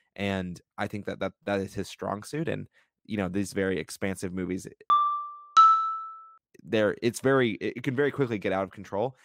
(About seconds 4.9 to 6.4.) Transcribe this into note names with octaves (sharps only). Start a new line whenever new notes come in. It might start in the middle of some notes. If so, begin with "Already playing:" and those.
Already playing: D6
E6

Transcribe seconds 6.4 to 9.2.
there it's very it can very quickly get out of control.